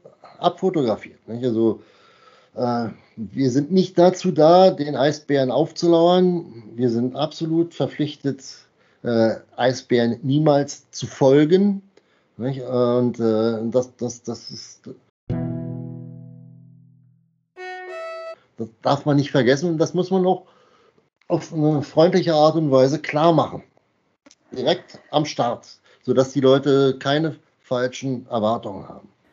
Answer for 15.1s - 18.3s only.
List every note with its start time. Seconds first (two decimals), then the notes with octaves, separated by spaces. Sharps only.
15.30 B2 E3
17.57 F#4
17.89 E5